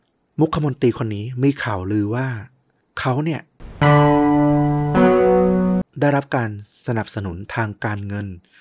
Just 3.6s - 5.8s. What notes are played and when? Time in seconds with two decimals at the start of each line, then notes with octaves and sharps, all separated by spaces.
3.82 D3 B5
4.94 F#3 B3